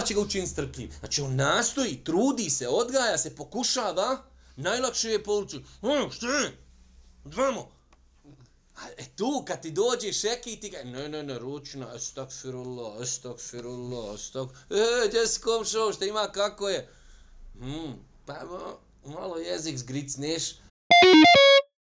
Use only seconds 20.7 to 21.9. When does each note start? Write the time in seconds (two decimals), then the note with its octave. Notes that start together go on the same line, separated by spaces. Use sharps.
20.91 F5
21.02 F#4
21.13 D#4
21.24 F5
21.35 C#5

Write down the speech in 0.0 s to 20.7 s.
će ga učiniti strpljiv. Znači on nastoji, trudi se, odgaja se, pokušava, najlakše je poluču. Hm, što je? Odvamo. A e tu, kad ti dođe šeki i ti ga, ne, ne, ne, ručno, estakfirullah, estakfirullah, estakfirullah, e, gdje si komšao, šta ima, kako je? Hmm, pa malo jezik zgricneš,